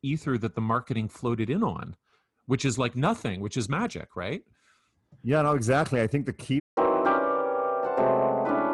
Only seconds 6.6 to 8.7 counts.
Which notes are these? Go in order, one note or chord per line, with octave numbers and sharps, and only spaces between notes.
D#3 E3 F#3 C4
C#4 G4 A#4 D5
C5 F#5 A5
C3 F#3 G#3 A3
C#4 D4 E4 B4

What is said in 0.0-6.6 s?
ether that the marketing floated in on which is like nothing which is magic right yeah, no, exactly. I think the key